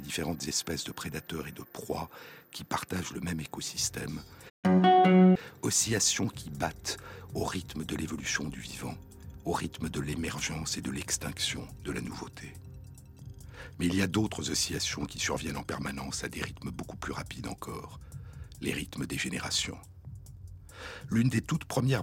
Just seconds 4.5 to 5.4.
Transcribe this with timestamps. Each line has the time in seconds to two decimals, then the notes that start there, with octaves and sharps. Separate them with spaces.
4.65 F#2
4.84 F#4
5.05 F#3